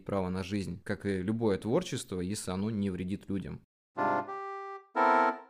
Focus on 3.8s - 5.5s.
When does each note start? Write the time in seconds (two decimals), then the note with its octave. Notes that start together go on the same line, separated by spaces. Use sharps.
3.97 G#2 C3 G3 D4 F4
4.27 G4
4.96 B3 C4 E4 A4 A#4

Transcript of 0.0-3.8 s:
право на жизнь, как и любое творчество, если оно не вредит людям.